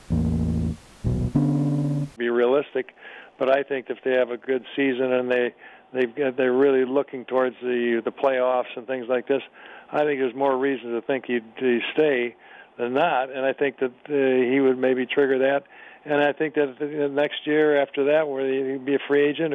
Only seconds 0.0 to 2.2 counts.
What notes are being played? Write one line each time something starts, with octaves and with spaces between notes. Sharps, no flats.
A1 E2 A#3
D#1 B1 B2
D3 B3 C#4 D4